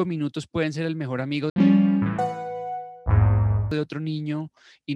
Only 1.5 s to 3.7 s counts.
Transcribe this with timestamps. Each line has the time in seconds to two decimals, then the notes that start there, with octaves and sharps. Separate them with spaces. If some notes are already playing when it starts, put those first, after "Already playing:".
1.56 F3 G3 C#4
2.02 A2 E3
2.18 B4 F#5
3.06 A#1 E2 G#2